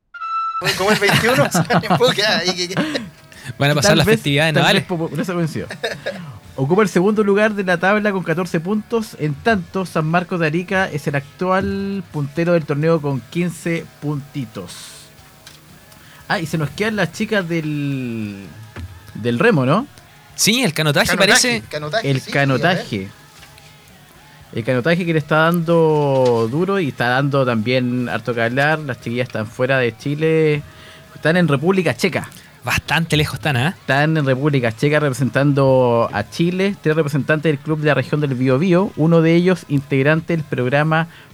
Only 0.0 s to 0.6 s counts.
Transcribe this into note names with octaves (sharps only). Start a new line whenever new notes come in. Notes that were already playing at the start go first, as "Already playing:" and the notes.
F6
E6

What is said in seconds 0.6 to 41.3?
Como el 21, se van en buque. Van a pasar Tal las vez- festividades navales. por eso coincidió. Ocupa el segundo lugar de la tabla con 14 puntos. En tanto, San Marcos de Arica es el actual puntero del torneo con 15 puntitos. Ah, y se nos quedan las chicas del, del remo, ¿no? Sí, el canotaje, Canotaje, parece. canotaje, El sí, canotaje. El canotaje que le está dando duro y está dando también harto que hablar. Las chiquillas están fuera de Chile. Están en República Checa. Bastante lejos están, ¿ah? Están en República Checa representando a Chile, tres representantes del club de la región del Biobío, uno de ellos integrante del programa